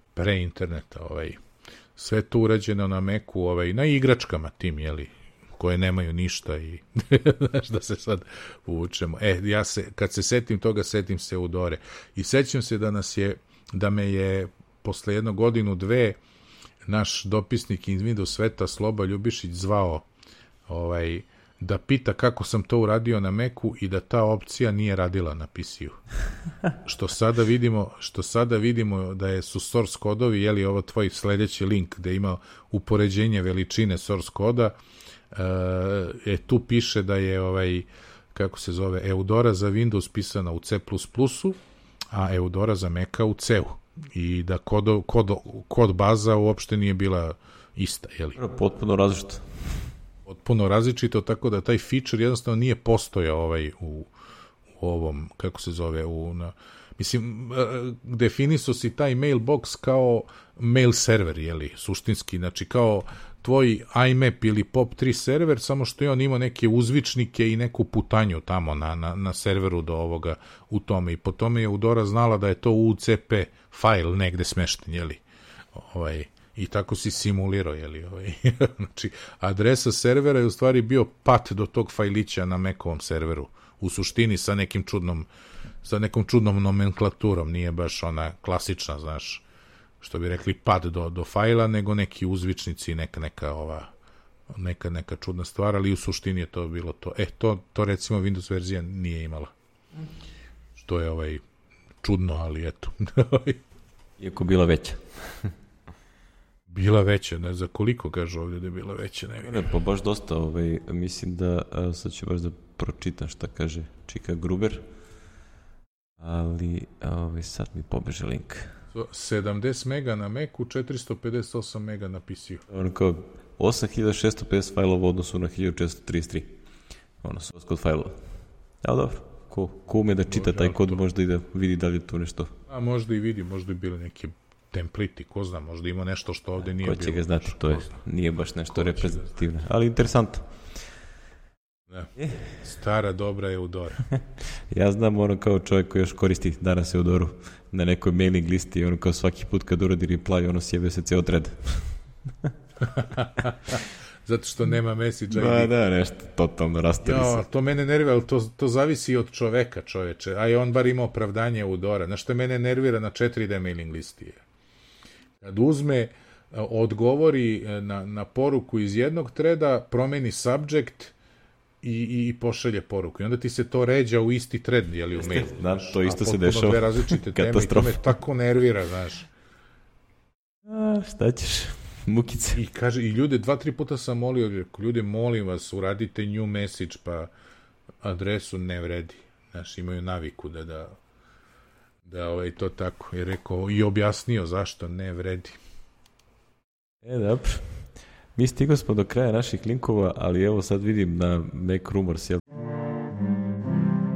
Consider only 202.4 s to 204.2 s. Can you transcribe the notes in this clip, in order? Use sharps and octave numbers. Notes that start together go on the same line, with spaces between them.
A#2 D3
G#2 G3
C3 E3 F3 G3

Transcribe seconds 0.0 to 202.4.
pre interneta, ovaj, sve to urađeno na Meku, ovaj, na igračkama tim, jeli, koje nemaju ništa i znaš da se sad uvučemo. E, ja se, kad se setim toga, setim se u Dore. I sećam se da nas je, da me je posle jednu godinu, dve, naš dopisnik iz Windows sveta Sloba Ljubišić zvao ovaj, da pita kako sam to uradio na Meku i da ta opcija nije radila na PC-u. Što sada vidimo, što sada vidimo da je su source kodovi, je li ovo tvoj sledeći link gde ima upoređenje veličine source koda, e, tu piše da je ovaj kako se zove Eudora za Windows pisana u C++, a Eudora za Meka u C-u. I da kod, kod, kod baza uopšte nije bila ista, je li? Potpuno različito potpuno različito, tako da taj feature jednostavno nije postojao ovaj u, u ovom, kako se zove, u, na, mislim, e, definiso si taj mailbox kao mail server, jeli, suštinski, znači kao tvoj IMAP ili POP3 server, samo što je on imao neke uzvičnike i neku putanju tamo na, na, na serveru do ovoga u tome. I po tome je Udora znala da je to UCP file negde smešten, jeli, ovaj, i tako si simulirao, jeli, ovaj. znači, adresa servera je u stvari bio pat do tog fajlića na Macovom serveru, u suštini sa nekim čudnom, sa nekom čudnom nomenklaturom, nije baš ona klasična, znaš, što bi rekli pad do, do fajla, nego neki uzvičnici, neka, neka ova, neka, neka čudna stvar, ali u suštini je to bilo to. E, to, to recimo Windows verzija nije imala. Što je ovaj čudno, ali eto. Iako bila veća. Bila veća, ne za koliko kaže ovdje da je bila veća. Ne, ne pa baš dosta, ovaj, mislim da, a, sad ću baš da pročitam šta kaže Čika Gruber, ali ovaj, sad mi pobeže link. 70 mega na Macu, 458 mega na PC-u. Ono kao 8650 fajlova u odnosu na 1433. Ono su kod fajlova. Ja, dobro. Ko, ko ume da čita taj kod, možda i da vidi da li je tu nešto. A možda i vidi, možda i bile neke template i ko zna, možda ima nešto što ovde nije bilo. Ko će ga znati, to je, nije baš nešto reprezentativno, ali interesantno. Da. Stara dobra Eudora. ja znam ono kao čovjek koji još koristi danas Eudoru na nekoj mailing listi i ono kao svaki put kad uradi reply ono sjebe se ceo thread. Zato što nema message ID. Da, da, nešto totalno rastali jo, se. To mene nervira, ali to, to zavisi od čoveka, čoveče. A i on bar ima opravdanje Eudora. Znaš što mene nervira na 4D mailing listi je? Kad uzme, odgovori na, na poruku iz jednog treda, promeni subject, i, i pošalje poruku. I onda ti se to ređa u isti thread, jeli u mail. Da, to isto se dešava. dve različite teme i to me tako nervira, znaš. A, šta ćeš? Mukice. I kaže, i ljude, dva, tri puta sam molio, ljude, molim vas, uradite new message, pa adresu ne vredi. Znaš, imaju naviku da, da, da ovaj, to tako. I rekao, i objasnio zašto ne vredi. E, dobro. Mi stigo smo do kraja naših linkova, ali evo sad vidim na Mac Rumors, jel